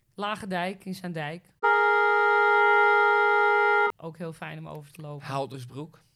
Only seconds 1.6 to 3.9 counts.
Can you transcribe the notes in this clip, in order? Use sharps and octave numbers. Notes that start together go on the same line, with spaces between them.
G#4 A#4